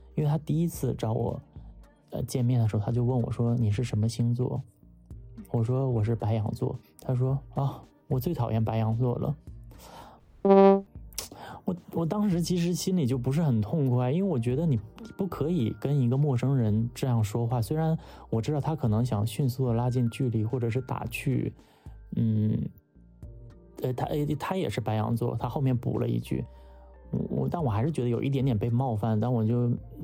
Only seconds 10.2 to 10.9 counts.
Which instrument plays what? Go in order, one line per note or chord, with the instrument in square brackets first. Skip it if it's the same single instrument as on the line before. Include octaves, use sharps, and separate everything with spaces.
[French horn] G3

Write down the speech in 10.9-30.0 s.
我我当时其实心里就不是很痛快，因为我觉得你不可以跟一个陌生人这样说话。虽然我知道他可能想迅速的拉近距离，或者是打趣，嗯，呃，他他也是白羊座，他后面补了一句。我，但我还是觉得有一点点被冒犯，但我就，